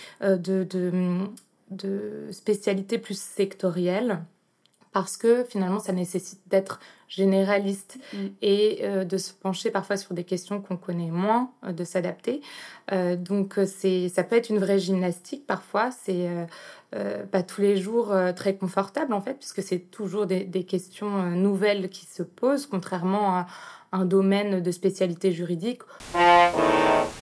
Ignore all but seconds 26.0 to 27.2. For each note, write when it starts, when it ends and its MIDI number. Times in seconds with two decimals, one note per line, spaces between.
26.14 26.44 53
26.53 27.01 40
26.53 27.01 45
26.53 27.01 51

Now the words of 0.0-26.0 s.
de, de, de spécialités plus sectorielles parce que finalement ça nécessite d'être généraliste mm. et euh, de se pencher parfois sur des questions qu'on connaît moins, euh, de s'adapter. Euh, donc c'est ça peut être une vraie gymnastique parfois, c'est pas tous les jours très confortable en fait, puisque c'est toujours des, des questions nouvelles qui se posent, contrairement à un domaine de spécialité juridique